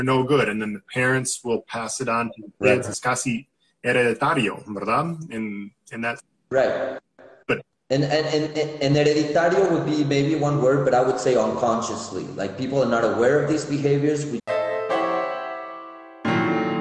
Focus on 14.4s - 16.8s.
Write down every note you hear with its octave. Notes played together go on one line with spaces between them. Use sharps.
A4 C5 D#5 E5
E4 G4 C5 C#5 E5 F#5
A#2 D#3 E3 F#3 A3